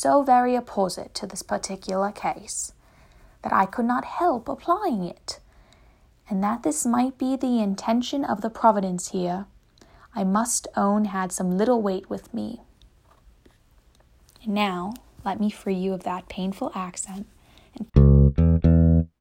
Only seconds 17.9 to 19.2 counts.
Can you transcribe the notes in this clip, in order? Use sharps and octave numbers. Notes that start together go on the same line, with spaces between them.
C#2
E2
E2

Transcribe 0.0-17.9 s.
so very opposite to this particular case that I could not help applying it, and that this might be the intention of the Providence here, I must own had some little weight with me. And now, let me free you of that painful accent and